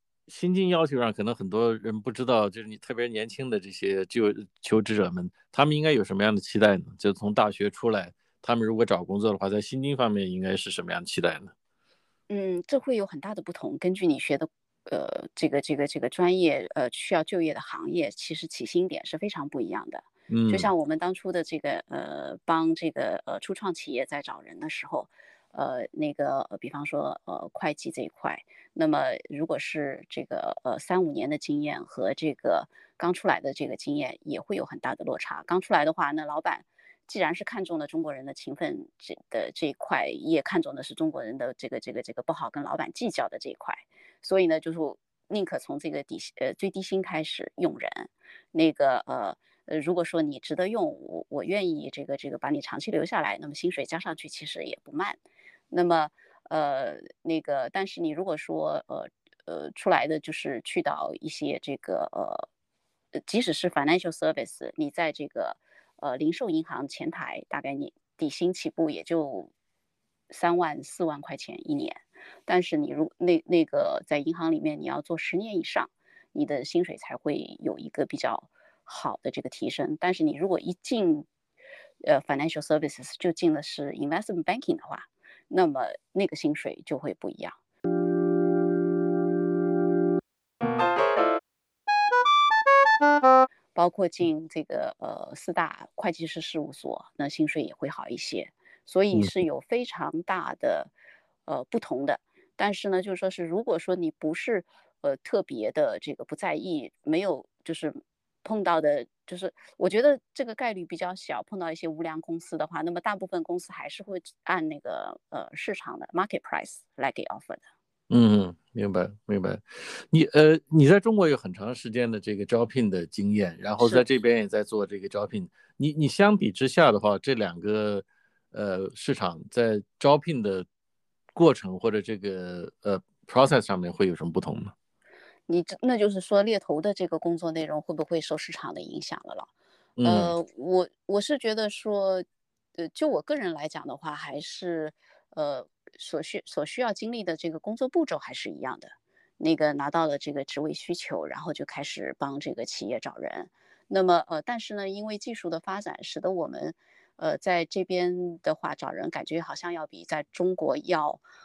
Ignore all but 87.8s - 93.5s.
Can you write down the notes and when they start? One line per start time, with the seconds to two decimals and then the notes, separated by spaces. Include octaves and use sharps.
87.84 F3 D4 F4 G4
90.61 B2 A#3
90.79 F4 C5 A5 D#6
90.96 G#4 A#4 C5 C#5 E5
91.16 E4 F4 A4 C5 D5 D#5
91.88 G#5
92.12 B4
92.25 D6
92.51 A5
92.66 C#5
92.85 A5
93.01 D4
93.23 C4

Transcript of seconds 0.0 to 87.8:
薪金要求上，可能很多人不知道，就是你特别年轻的这些就求职者们，他们应该有什么样的期待呢？就从大学出来，他们如果找工作的话，在薪金方面应该是什么样的期待呢？嗯，这会有很大的不同，根据你学的呃这个这个这个专业呃需要就业的行业，其实起薪点是非常不一样的。嗯，就像我们当初的这个呃帮这个呃初创企业在找人的时候。呃，那个，比方说，呃，会计这一块，那么如果是这个，呃，三五年的经验和这个刚出来的这个经验，也会有很大的落差。刚出来的话，那老板既然是看中了中国人的勤奋这的这一块，也看中的是中国人的这个这个这个不好跟老板计较的这一块，所以呢，就是宁可从这个底呃最低薪开始用人，那个呃。呃，如果说你值得用，我我愿意这个这个把你长期留下来，那么薪水加上去其实也不慢。那么呃那个，但是你如果说呃 呃出来的就是去到一些这个呃，即使是 financial service，你在这个 呃零售银行前台，大概你底薪起步也就三万四万块钱一年。但是你如那那个在银行里面你要做十年以上，你的薪水才会有一个比较。好的这个提升，但是你如果一进 呃 financial services 就进的是 investment banking 的话，那么那个薪水就会不一样。